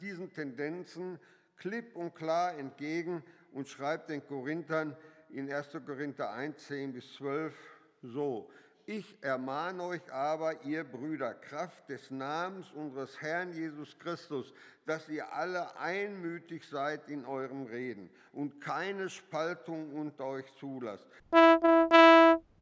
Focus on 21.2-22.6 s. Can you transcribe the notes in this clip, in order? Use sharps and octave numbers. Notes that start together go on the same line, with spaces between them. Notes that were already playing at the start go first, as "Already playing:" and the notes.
E4
E4
E4